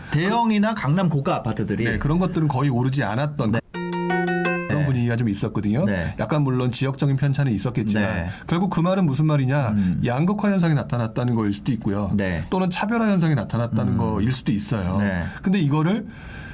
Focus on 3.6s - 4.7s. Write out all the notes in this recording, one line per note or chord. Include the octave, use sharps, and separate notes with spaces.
F3 A#4
A#4
F#4
F#4
C5